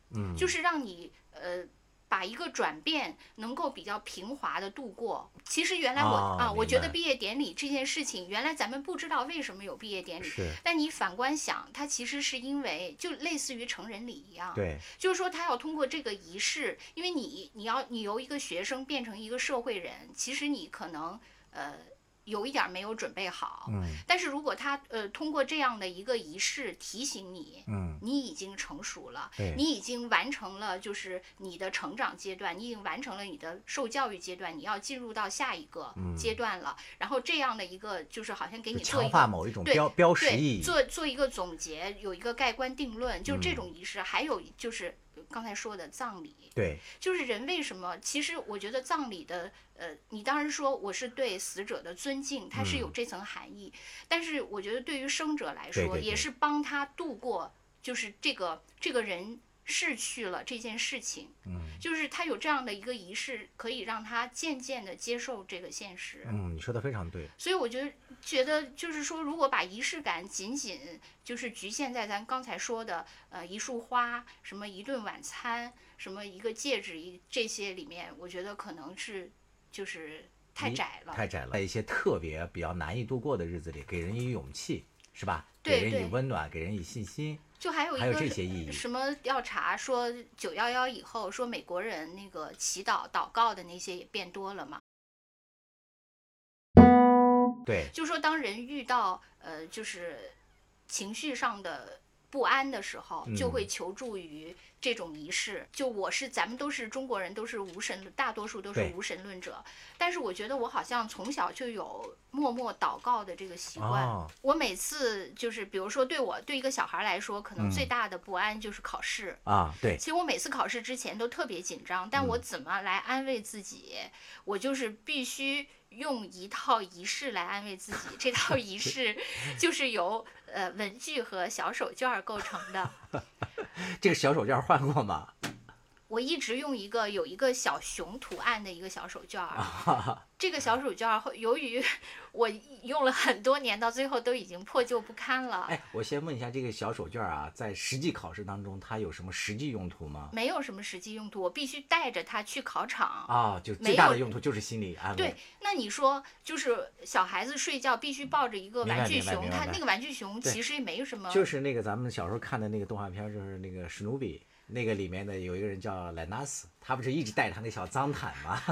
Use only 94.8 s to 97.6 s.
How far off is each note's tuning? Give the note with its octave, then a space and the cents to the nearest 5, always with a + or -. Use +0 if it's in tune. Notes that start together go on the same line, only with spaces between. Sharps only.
B3 -5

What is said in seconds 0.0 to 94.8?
嗯，就是让你呃。把一个转变能够比较平滑的度过。其实原来我啊，我觉得毕业典礼这件事情，原来咱们不知道为什么有毕业典礼。但你反观想，它其实是因为就类似于成人礼一样。对。就是说，他要通过这个仪式，因为你你要你由一个学生变成一个社会人，其实你可能呃。有一点没有准备好，嗯，但是如果他呃通过这样的一个仪式提醒你，嗯，你已经成熟了，你已经完成了就是你的成长阶段，你已经完成了你的受教育阶段，你要进入到下一个阶段了。然后这样的一个就是好像给你做强化某一种标标识意义，做做一个总结，有一个盖棺定论，就这种仪式。还有就是。刚才说的葬礼，对，就是人为什么？其实我觉得葬礼的，呃，你当然说我是对死者的尊敬，它是有这层含义。但是我觉得对于生者来说，也是帮他度过，就是这个这个人。逝去了这件事情，嗯，就是他有这样的一个仪式，可以让他渐渐的接受这个现实。嗯，你说的非常对。所以我觉得，觉得就是说，如果把仪式感仅仅就是局限在咱刚才说的，呃，一束花，什么一顿晚餐，什么一个戒指，一这些里面，我觉得可能是就是太窄了，太窄了。在一些特别比较难以度过的日子里，给人以勇气，是吧？给人以温暖，给人以信心。就还有一个这些意义。什么调查说九幺幺以后，说美国人那个祈祷祷告的那些也变多了嘛？